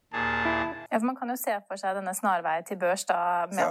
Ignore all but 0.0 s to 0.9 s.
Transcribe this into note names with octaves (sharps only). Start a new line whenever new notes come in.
D#2 A#2 G#4 A5
E4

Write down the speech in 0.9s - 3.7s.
Ja, for Man kan jo se for seg denne snarveien til børs da, med Ja,